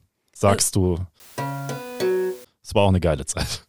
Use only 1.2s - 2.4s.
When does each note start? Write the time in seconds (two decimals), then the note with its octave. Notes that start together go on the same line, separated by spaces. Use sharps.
1.38 C#3
1.69 B3
2.00 F#3